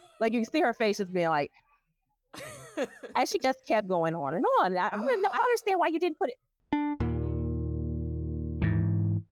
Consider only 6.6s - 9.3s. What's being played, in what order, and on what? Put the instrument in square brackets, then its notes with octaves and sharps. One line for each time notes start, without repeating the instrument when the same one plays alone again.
[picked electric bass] D4
D#2 A#2
[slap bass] G#2 E3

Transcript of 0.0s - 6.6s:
Like you can see her face just being like, and she just kept going on and on. I, I, I understand why you didn't put it.